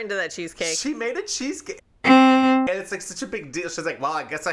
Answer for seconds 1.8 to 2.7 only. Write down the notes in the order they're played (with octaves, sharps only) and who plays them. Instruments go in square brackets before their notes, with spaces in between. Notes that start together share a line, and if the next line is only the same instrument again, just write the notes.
[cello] C4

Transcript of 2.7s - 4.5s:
and it's like such a big deal. She's like, "Well, I guess I